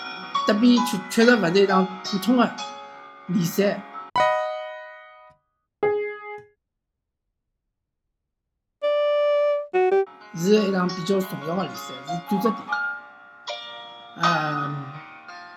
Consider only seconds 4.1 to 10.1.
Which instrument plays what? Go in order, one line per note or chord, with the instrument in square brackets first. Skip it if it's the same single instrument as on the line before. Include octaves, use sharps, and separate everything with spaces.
[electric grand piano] D#5 F#5 B5
[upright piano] G#4
[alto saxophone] D5
F#4
G4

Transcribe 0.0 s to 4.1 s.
德比确确实勿是一场普通个联赛，